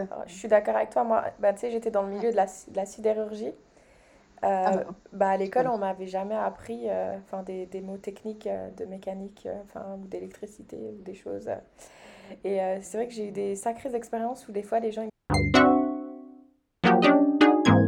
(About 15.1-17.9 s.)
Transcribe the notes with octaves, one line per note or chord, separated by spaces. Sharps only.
D2 G2 C7
C4 D4 F#4 E5 F#5 C#6
F3 F#3 A#3 F#4 G4
C#4 D4 G4 D#5
D4 D#4 F#4 G#4
G#2 E3 G#3 A#3 C4 G#6